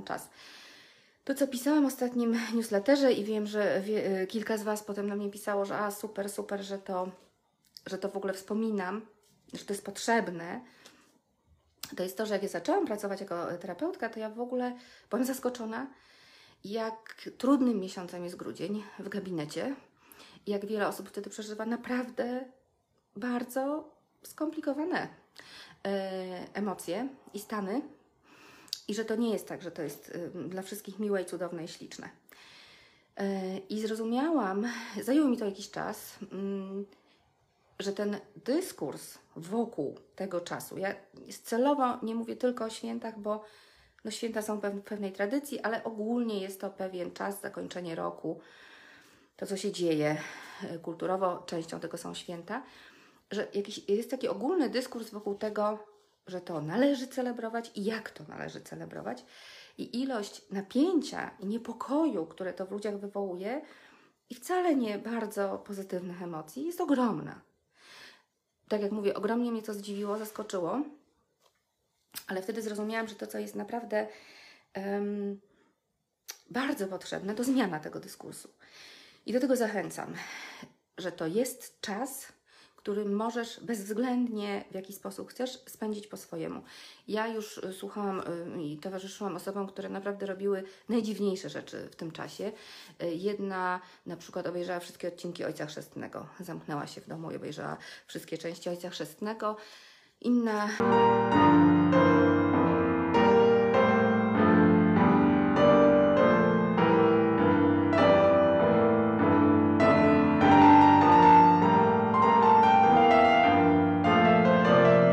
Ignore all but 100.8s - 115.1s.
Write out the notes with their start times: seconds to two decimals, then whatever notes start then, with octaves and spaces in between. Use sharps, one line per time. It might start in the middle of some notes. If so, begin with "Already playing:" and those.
Already playing: A#2 G3 A#3
100.92 A#5
101.32 G2 D3 F3 A#5
101.92 G2 E3 A#3 C5
102.53 F2 E3 A#3
103.13 A#2 G3 A#3 A#4
103.74 A2 G3 A#3 C5
104.35 G2 F3 A3
104.96 E2 D3 G3
105.56 E2 D3 G3 A#3 D5
106.17 A#2 F3 A3 C5
106.77 A2 E3 G3 A#4
107.38 G2 E3 A#3
107.93 E5
107.98 F2 E3 G3 D5
108.59 A2 E3 A#3
109.19 G2 E3 A3
109.80 F2 D3 A3 E5
110.41 G2 D3 G3 G5
110.51 A#5
110.61 A5
110.81 A#5
111.01 G2 F3 A#3 A5
111.12 A#5
111.23 A5
111.62 A2 G3 A#3 A#5
112.14 C6
112.22 A2 G3 A#3 A#5
112.42 A5
112.63 G5
112.83 E2 E3 A#3 G5
112.96 F5
113.11 E5
113.25 F5
113.43 G2 F3 A#3 G5
114.04 A#2 F3 A3 F5
114.25 E5
114.45 C5
114.65 C3 F3 A#3 D5
114.85 E5